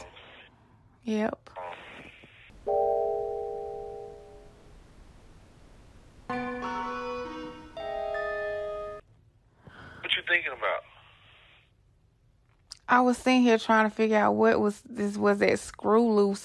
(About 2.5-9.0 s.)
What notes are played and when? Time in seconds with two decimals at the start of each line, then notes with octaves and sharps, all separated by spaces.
2.67 G#4 A#4 D5 E5 G5
6.30 B3 C6 A6 D7
6.62 G#4 A#5 C#6 E6 F#6
6.82 B4
7.25 D#4
7.77 G#4 D#5 E5 G5
8.14 D#6 A6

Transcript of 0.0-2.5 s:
Um, Yep.